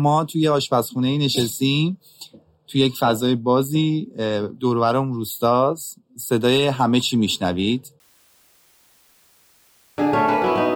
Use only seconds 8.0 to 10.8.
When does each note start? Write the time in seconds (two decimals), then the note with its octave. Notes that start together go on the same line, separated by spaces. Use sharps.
9.98 D3 G#4
10.13 A3 C#4
10.28 A#3 C#4 B4
10.42 B3 E4 F#4
10.55 B3 D#4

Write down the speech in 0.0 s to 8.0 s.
ما توی آشپزخونه نشستیم. توی یک فضای بازی دورورم روستاست. صدای همه چی میشنوید.